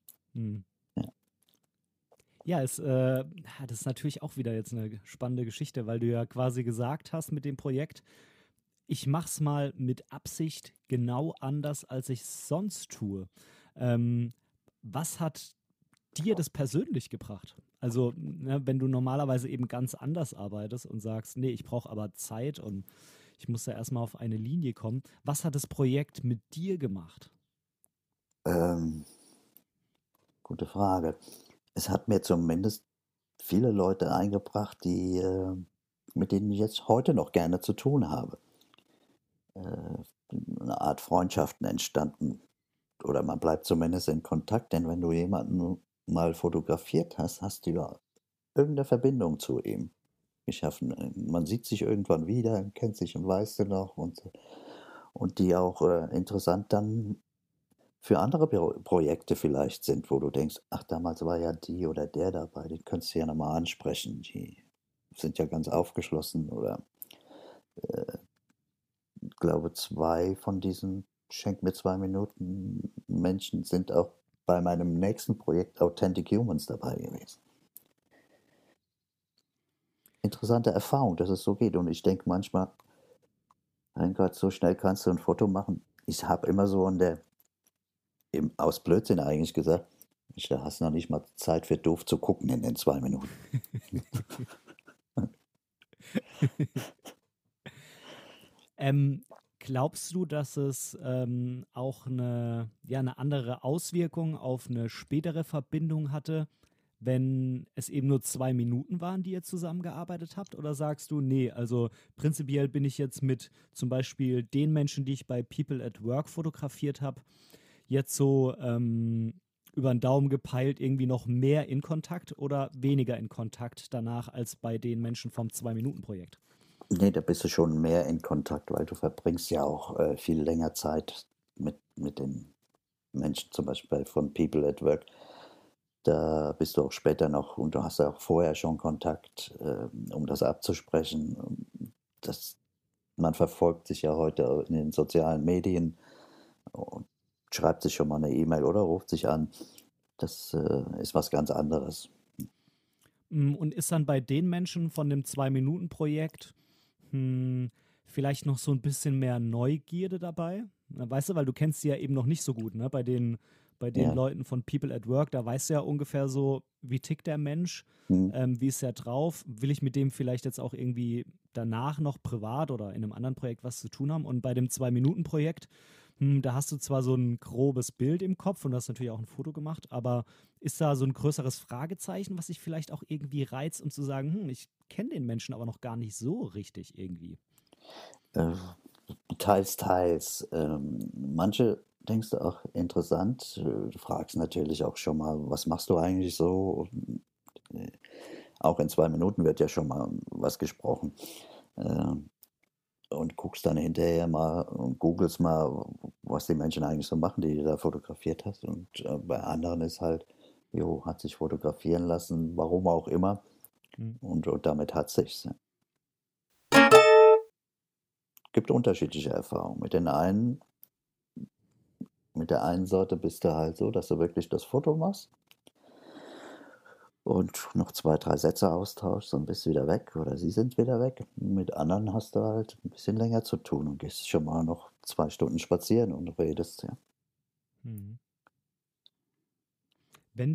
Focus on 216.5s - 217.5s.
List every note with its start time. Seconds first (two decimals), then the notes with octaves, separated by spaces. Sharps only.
216.72 A#3 C#4 A#4
216.91 A4 D#5 A5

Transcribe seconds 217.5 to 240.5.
Gibt unterschiedliche Erfahrungen. Mit den einen, mit der einen Sorte bist du halt so, dass du wirklich das Foto machst und noch zwei, drei Sätze austauschst und bist wieder weg oder sie sind wieder weg. Mit anderen hast du halt ein bisschen länger zu tun und gehst schon mal noch zwei Stunden spazieren und redest. Ja. Mhm. Wenn